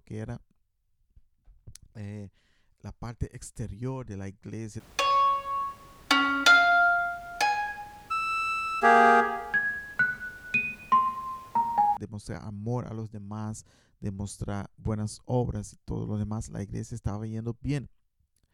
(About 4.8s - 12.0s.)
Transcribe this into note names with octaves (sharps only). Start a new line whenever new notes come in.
C#5
C#4
F5
G#5
E6
A#3 G4 G#4
G#6
F#6
D#7
C6
A#5
G#5